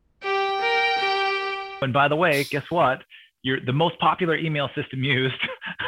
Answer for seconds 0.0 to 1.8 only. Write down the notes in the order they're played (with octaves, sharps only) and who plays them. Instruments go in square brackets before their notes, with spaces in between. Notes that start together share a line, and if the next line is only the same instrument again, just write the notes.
[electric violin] G4 [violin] G5
[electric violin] A#4
G4